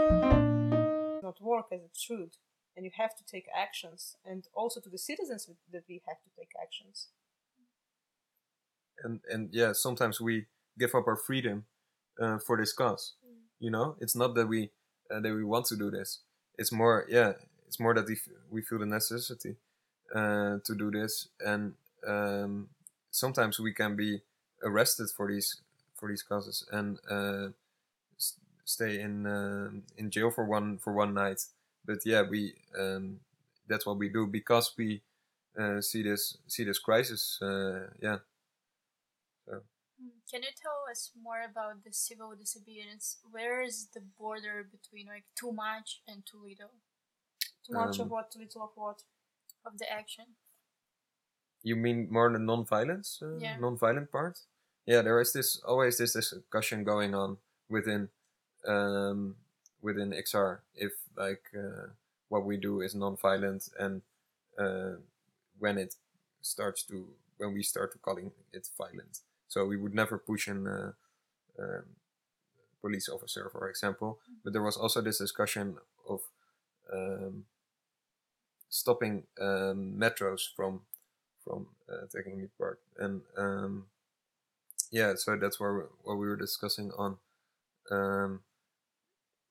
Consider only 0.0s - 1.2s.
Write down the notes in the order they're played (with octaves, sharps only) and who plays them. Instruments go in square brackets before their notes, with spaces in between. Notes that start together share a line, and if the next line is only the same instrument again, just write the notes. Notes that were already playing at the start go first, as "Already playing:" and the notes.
Already playing: [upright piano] D#4
[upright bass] F3
[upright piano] C4
[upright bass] A#2 [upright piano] D4
[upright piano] D#4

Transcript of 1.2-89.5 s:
not work as it should and you have to take actions and also to the citizens that we have to take actions and and yeah sometimes we give up our freedom uh, for this cause mm. you know it's not that we uh, that we want to do this it's more yeah it's more that we, we feel the necessity uh, to do this and um, sometimes we can be arrested for these for these causes and uh, stay in uh, in jail for one for one night. But yeah, we um, that's what we do because we uh, see this see this crisis. Uh, yeah. So. Hmm. Can you tell us more about the civil disobedience? Where is the border between like too much and too little? Too much um, of what? Too little of what? Of the action. You mean more the non-violence, uh, yeah. non-violent part? Yeah, there is this always this discussion going on within um, within XR if like uh, what we do is non-violent and uh, when it starts to when we start to calling it violent. So we would never push an uh, um, police officer, for example. Mm-hmm. But there was also this discussion of um, stopping um, metros from from uh, taking me part, and um, yeah, so that's where what we were discussing on um,